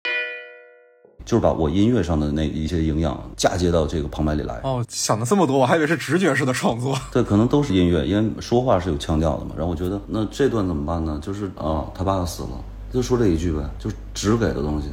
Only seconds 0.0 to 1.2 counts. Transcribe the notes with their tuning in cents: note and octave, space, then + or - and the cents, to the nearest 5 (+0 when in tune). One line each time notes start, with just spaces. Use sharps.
F4 +0 B4 -20 D#5 -30